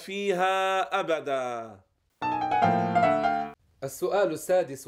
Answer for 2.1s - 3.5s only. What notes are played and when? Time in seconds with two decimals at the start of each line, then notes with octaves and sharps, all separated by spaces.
2.21 B1 A5
2.32 G#5
2.41 G5
2.51 F#5 G#5
2.62 A2 F3 A#3 F5 G5
2.95 F5
3.03 D2 E5 F#5
3.23 F5 G5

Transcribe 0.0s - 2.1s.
فيها أبدا.